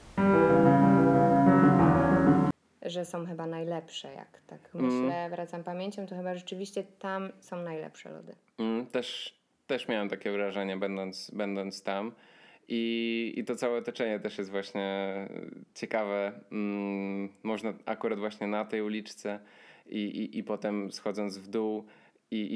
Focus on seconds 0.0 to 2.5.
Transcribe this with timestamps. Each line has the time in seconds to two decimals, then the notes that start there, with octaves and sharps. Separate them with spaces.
0.18 G3
0.33 E3
0.49 C#3
0.65 C#3
0.82 G3
0.97 E3
1.14 C#3
1.29 C#3
1.46 F#3
1.63 D3
1.79 E2
1.94 C#4
2.11 F#3
2.27 D3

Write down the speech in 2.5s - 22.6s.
że są chyba najlepsze, jak tak myślę, wracam pamięcią, to chyba rzeczywiście tam są najlepsze lody. Mm, też, też miałem takie wrażenie, będąc, będąc tam. I, I to całe otoczenie też jest właśnie ciekawe. Mm, można akurat właśnie na tej uliczce i, i, i potem schodząc w dół i